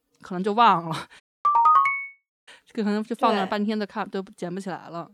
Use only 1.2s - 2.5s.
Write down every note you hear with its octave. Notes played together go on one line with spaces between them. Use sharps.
D6
A#5
D#6
C#6
C#7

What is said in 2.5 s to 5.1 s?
可能就放那半天都看都捡不起来了。